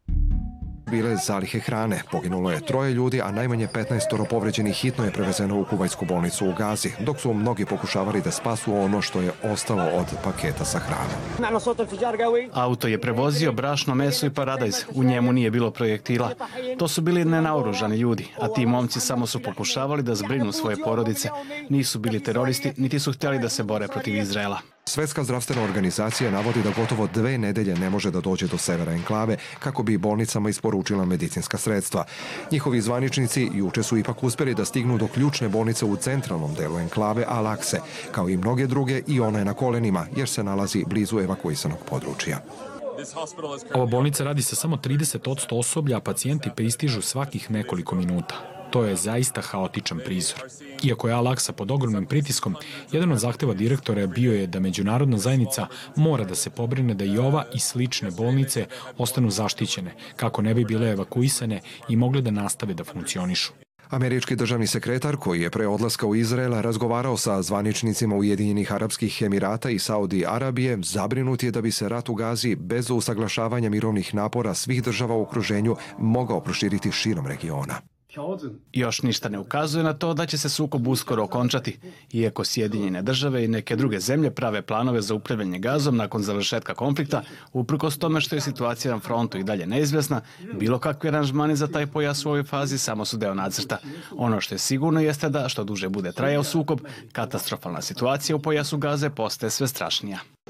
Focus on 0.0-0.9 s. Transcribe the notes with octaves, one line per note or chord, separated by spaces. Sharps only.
D1
B3
D3